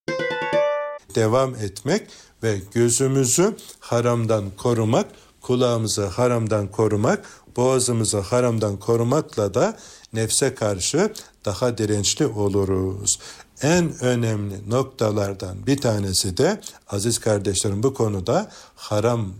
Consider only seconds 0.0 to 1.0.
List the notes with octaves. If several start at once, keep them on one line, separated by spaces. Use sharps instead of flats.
C5
B4
A5
C#5
D5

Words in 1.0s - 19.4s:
devam etmek ve gözümüzü haramdan korumak, kulağımızı haramdan korumak, boğazımızı haramdan korumakla da nefse karşı daha dirençli oluruz. En önemli noktalardan bir tanesi de aziz kardeşlerim bu konuda haram